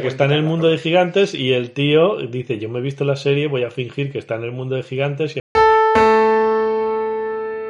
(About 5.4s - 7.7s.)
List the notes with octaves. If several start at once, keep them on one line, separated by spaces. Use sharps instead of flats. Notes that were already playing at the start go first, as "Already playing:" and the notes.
A4
A3